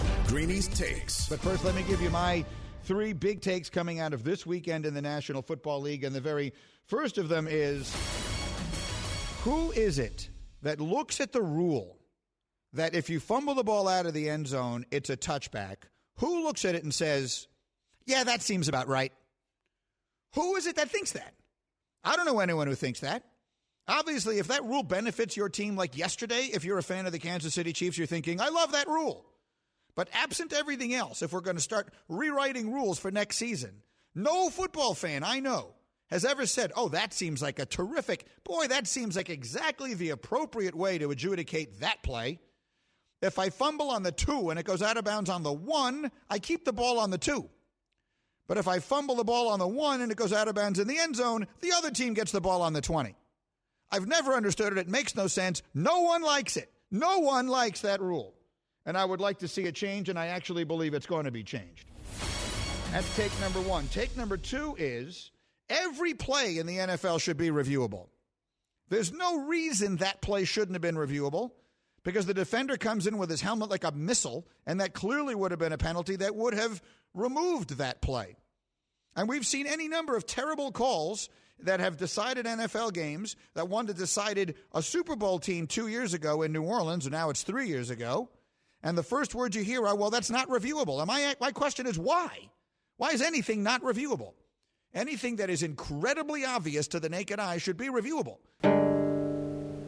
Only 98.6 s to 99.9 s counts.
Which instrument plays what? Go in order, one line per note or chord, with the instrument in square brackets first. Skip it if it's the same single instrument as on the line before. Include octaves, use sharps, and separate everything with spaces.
[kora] G2 D3 G#3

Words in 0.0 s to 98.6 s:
Greeny's takes. But first, let me give you my three big takes coming out of this weekend in the National Football League. And the very first of them is who is it that looks at the rule that if you fumble the ball out of the end zone, it's a touchback? Who looks at it and says, yeah, that seems about right? Who is it that thinks that? I don't know anyone who thinks that. Obviously, if that rule benefits your team like yesterday, if you're a fan of the Kansas City Chiefs, you're thinking, I love that rule. But absent everything else, if we're going to start rewriting rules for next season, no football fan I know has ever said, oh, that seems like a terrific, boy, that seems like exactly the appropriate way to adjudicate that play. If I fumble on the two and it goes out of bounds on the one, I keep the ball on the two. But if I fumble the ball on the one and it goes out of bounds in the end zone, the other team gets the ball on the 20. I've never understood it. It makes no sense. No one likes it. No one likes that rule. And I would like to see a change, and I actually believe it's going to be changed. That's take number one. Take number two is every play in the NFL should be reviewable. There's no reason that play shouldn't have been reviewable because the defender comes in with his helmet like a missile, and that clearly would have been a penalty that would have removed that play. And we've seen any number of terrible calls that have decided NFL games, that one that decided a Super Bowl team two years ago in New Orleans, and now it's three years ago. And the first words you hear are, well, that's not reviewable. And my, my question is, why? Why is anything not reviewable? Anything that is incredibly obvious to the naked eye should be reviewable.